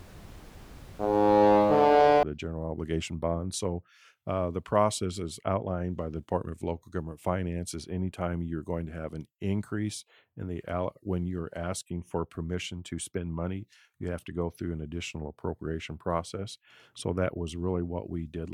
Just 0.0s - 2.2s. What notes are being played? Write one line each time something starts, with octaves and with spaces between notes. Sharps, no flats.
G#2
D3